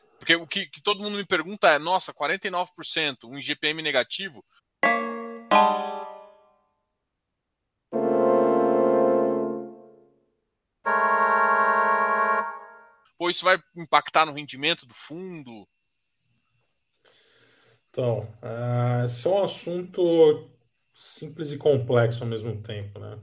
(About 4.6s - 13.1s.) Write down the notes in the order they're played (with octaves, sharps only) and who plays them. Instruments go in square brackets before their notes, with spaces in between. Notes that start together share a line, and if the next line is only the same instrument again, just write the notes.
[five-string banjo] A#3 C#5 [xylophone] B6
[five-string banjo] G3 G#3 [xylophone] F#5 A5
[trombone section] C#3 A3 A#3 C4 F4 C5
[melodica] G#3 A3 A#4 C#5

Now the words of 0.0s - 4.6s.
Porque o que, que todo mundo me pergunta é, nossa, 49%, um GPM negativo,